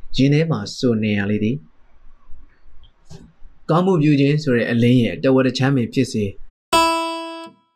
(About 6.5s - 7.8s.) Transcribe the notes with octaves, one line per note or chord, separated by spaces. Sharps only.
E4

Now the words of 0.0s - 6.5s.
ရင်းထဲမှာစိုးနေရလေသည်ကောင်းမှုပြုခြင်းဆိုတဲ့အလင်းရဲ့တဝက်တစ်ချမ်းပင်ဖြစ်စေ